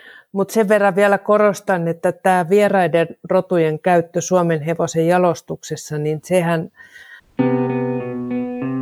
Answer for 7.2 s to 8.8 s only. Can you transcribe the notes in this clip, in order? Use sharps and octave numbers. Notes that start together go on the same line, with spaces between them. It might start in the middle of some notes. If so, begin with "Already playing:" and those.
C3 B3
B3
B2
B3
C3